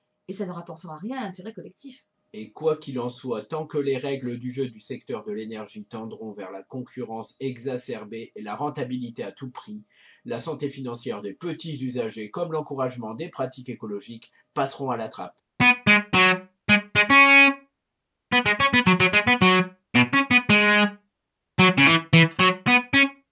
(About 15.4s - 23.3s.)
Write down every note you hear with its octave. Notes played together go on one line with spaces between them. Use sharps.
B3
G#3
F#3
G#3
G#3
C#4
B3
G#3
C#4
B3
F#3
F#3
G#3
B3
F#3
B2
C#4
B3
G#3
F#3
C#3
E3
E3
F#3
B3
C#4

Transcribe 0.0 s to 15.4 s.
et ça ne rapportera rien à l'intérêt collectif. Et quoi qu'il en soit, tant que les règles du jeu du secteur de l'énergie tendront vers la concurrence exacerbée et la rentabilité à tout prix, la santé financière des petits usagers comme l'encouragement des pratiques écologiques passeront à la trappe.